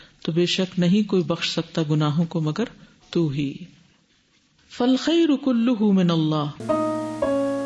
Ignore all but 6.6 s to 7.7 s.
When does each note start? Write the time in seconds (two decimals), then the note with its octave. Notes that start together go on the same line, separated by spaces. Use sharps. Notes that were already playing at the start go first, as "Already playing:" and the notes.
Already playing: A#2 A3
6.69 D#4 D#5
7.22 C#4 C#5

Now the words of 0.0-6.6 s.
تو بے شک نہیں کوئی بخش سکتا گناہوں کو، مگر تو ہی۔ فالخیر كله من اللہ